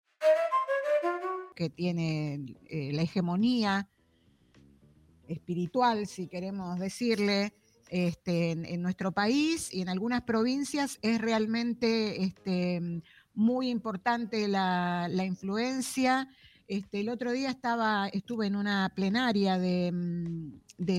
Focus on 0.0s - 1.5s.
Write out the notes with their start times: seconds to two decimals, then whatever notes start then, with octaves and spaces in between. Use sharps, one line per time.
0.22 D#5
0.34 E5
0.51 C6
0.67 C#5
0.83 D5
1.02 F4
1.20 F#4